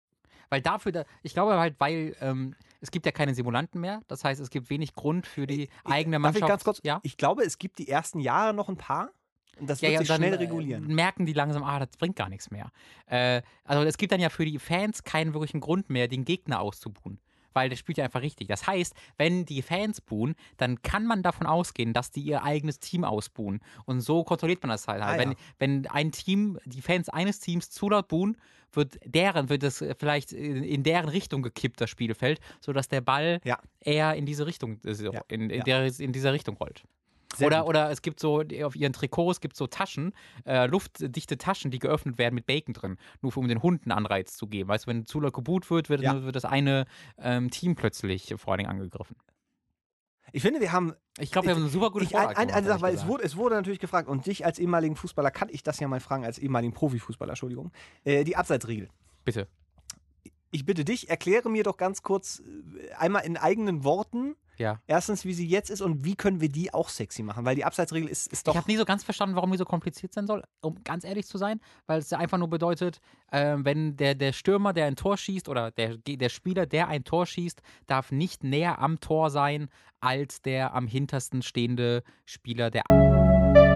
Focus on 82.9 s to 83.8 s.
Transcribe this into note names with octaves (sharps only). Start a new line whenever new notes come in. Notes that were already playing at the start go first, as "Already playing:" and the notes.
Already playing: C#2 C#3 F#3 C#4 E5
D5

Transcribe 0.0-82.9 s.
Weil dafür, da, ich glaube halt, weil ähm, es gibt ja keine Simulanten mehr. Das heißt, es gibt wenig Grund für die eigene darf Mannschaft. ich ganz kurz, ja? ich glaube, es gibt die ersten Jahre noch ein paar. Und das Ja, wird ja, sich dann schnell äh, regulieren. merken die langsam, ah, das bringt gar nichts mehr. Äh, also es gibt dann ja für die Fans keinen wirklichen Grund mehr, den Gegner auszubuhen. Weil der spielt ja einfach richtig. Das heißt, wenn die Fans buhen, dann kann man davon ausgehen, dass die ihr eigenes Team ausbuhen. Und so kontrolliert man das halt. Ah, wenn, ja. wenn ein Team, die Fans eines Teams zu laut buhen, wird deren, wird es vielleicht in, deren Richtung gekippt, das Spielfeld, sodass der Ball Ja. eher in diese Richtung, so, Ja, in, in. Der, in dieser Richtung rollt. Sehr Oder, gut. oder es gibt so, auf ihren Trikots gibt so Taschen, äh, luftdichte Taschen, die geöffnet werden mit Bacon drin, nur um den Hunden Anreiz zu geben. Weißt du, wenn zu laut geboot wird, wird, Ja. wird das eine ähm, Team plötzlich vor allen Dingen angegriffen. Ich finde, wir haben Ich glaube, wir haben eine super gute ein, eine gemacht, Sache, weil es wurde, es wurde natürlich gefragt, und dich als ehemaligen Fußballer kann ich das ja mal fragen, als ehemaligen Profifußballer, Entschuldigung. Äh, die Abseitsregel. Bitte. Ich bitte dich, erkläre mir doch ganz kurz äh, einmal in eigenen Worten, Ja. erstens, wie sie jetzt ist und wie können wir die auch sexy machen, weil die Abseitsregel ist, ist Ich doch. habe nie so ganz verstanden, warum die so kompliziert sein soll, um ganz ehrlich zu sein, weil es ja einfach nur bedeutet, ähm, wenn der, der Stürmer, der ein Tor schießt, oder der, der Spieler, der ein Tor schießt, darf nicht näher am Tor sein als der am hintersten stehende Spieler der